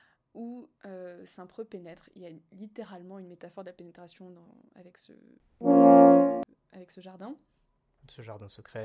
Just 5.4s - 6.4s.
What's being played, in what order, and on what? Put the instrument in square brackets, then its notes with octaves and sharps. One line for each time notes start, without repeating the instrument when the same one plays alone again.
[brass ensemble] F3 A#3 C#4 F4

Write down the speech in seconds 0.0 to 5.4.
où euh, Saint-Preux pénètre. Il y a littéralement une métaphore de la pénétration avec, ce,